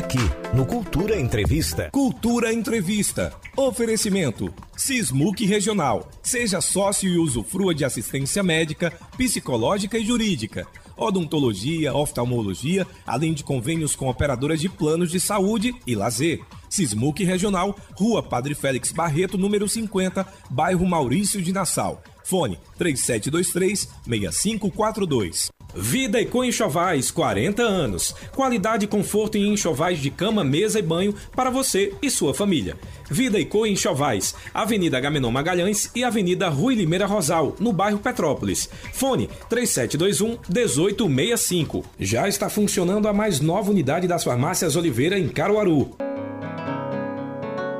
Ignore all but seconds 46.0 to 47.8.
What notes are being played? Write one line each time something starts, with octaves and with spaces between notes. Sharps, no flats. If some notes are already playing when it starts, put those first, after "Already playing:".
Already playing: G#3 B3 C#4
G#2
E3 G#3 B3
E4
C#3 D#4
G#3 B3
C#3
F#3 A3
F#4